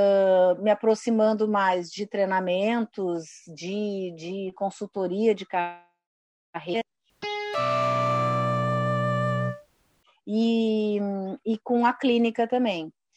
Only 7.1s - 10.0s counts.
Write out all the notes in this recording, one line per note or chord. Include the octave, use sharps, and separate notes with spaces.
G#4
B1 D5 E5